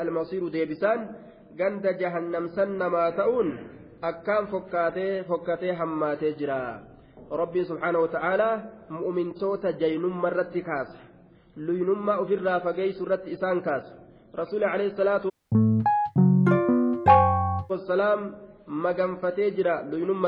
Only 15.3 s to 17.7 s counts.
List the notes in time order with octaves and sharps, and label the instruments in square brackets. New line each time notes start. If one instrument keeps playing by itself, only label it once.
[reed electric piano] A2 A3
G#5
C#3 F#3
[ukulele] F4 D5
[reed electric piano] B3
[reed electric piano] F#2 G5 C#6 [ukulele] C5 G#5